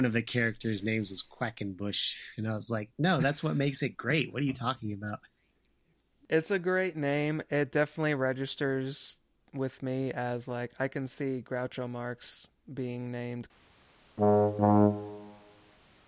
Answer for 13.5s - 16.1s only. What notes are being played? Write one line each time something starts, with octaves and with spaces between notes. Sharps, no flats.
G#2
G#2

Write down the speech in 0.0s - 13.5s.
of the characters' names was Quackenbush, and I was like, "No, that's what makes it great. What are you talking about?" It's a great name. It definitely registers with me as like I can see Groucho Marx being named